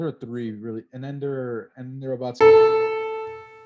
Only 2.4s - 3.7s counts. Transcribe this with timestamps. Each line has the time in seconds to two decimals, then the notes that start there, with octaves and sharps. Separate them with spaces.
2.41 A4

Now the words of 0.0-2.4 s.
are three really, and then they're and they're about